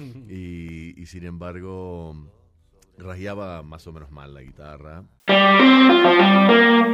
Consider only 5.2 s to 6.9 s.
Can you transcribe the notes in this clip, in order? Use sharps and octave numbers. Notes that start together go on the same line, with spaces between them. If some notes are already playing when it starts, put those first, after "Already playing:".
G3
C4
F4
F3
G3
A#3